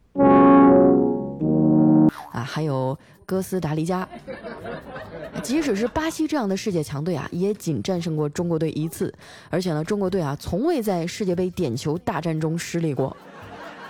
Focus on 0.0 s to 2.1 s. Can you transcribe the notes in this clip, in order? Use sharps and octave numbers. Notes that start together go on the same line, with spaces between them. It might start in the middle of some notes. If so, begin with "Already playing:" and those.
C#2 B2 F#3 C#4
D#2 D#3 F#3